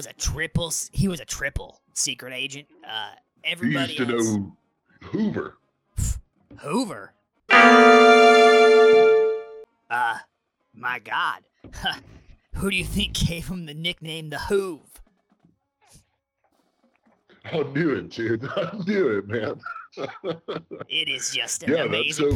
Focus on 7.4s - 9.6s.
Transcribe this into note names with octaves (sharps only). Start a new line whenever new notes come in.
A#3 B3 G4 A4 D5 F5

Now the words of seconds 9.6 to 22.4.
Uh, my God, who do you think gave him the nickname the Hoove? I knew it, dude. I knew it, man. It is just an yeah, that's so